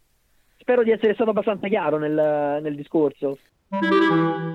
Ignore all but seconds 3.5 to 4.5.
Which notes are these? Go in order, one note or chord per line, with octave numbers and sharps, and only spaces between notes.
G3
E4
G4
E4
E3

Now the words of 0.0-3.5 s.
Spero di essere stato abbastanza chiaro nel, nel discorso.